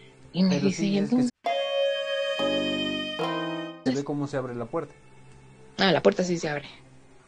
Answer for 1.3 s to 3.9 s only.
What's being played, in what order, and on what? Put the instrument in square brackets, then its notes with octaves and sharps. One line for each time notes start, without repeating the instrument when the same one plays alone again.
[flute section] C#5 [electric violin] D#5 [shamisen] F5
[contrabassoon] G1 [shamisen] G#4
[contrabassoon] E3 [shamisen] C4 E4 A#4 [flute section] D#4